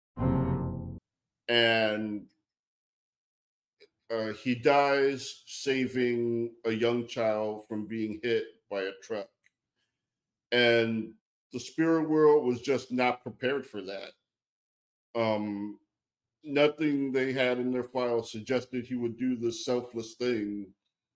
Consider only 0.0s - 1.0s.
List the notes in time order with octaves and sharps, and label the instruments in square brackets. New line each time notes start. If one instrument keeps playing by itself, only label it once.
[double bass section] F#1 F2 C3 C4